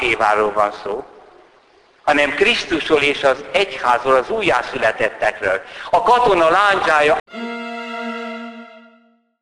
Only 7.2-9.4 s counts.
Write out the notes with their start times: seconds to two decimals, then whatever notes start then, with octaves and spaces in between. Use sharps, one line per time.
7.32 A#3 E5 F5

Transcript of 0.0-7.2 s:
Éváról van szó, hanem Krisztusról és az egyházról, az újjászületettekről. A katona lándzsája